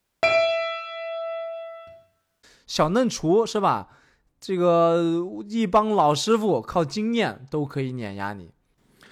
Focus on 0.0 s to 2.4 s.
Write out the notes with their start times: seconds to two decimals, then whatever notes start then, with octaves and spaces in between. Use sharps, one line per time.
0.23 E5 D7